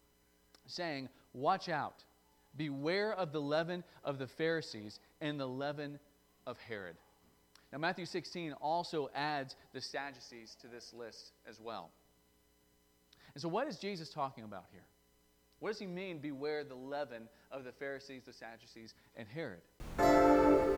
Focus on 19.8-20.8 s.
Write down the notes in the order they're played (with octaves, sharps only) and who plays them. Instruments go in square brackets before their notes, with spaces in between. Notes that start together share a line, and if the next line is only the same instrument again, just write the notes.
[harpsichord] F3 E5 [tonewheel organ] D4 A4 [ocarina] G4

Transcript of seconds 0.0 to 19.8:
saying, Watch out, beware of the leaven of the Pharisees and the leaven of Herod. Now, Matthew 16 also adds the Sadducees to this list as well. And so, what is Jesus talking about here? What does he mean, beware the leaven of the Pharisees, the Sadducees, and Herod?